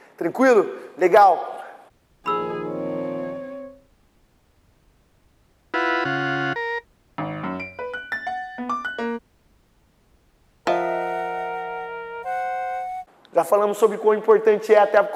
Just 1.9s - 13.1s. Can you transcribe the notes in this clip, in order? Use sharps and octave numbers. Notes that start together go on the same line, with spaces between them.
A#2 D#3 F3 G#4 B5 E6
C4 C#5
E4 F4 B4 F#5
C#3 F4 F#5
A#4
G#1
F#2
D7
B4
F#6
A6
F#5
B3
D6
F#6
A#3
F3 A#4 D#5 E5 F#5
C5 F#5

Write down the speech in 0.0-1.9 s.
Tranquilo? Legal.